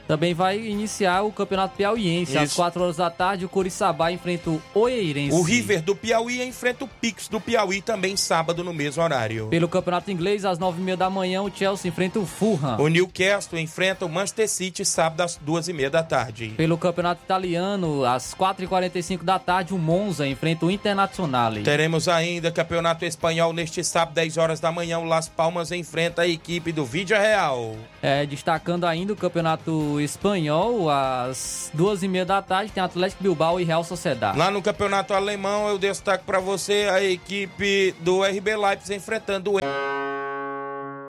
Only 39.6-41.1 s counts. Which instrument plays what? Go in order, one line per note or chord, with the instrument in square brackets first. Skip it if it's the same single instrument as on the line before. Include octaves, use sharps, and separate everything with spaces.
[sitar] C#3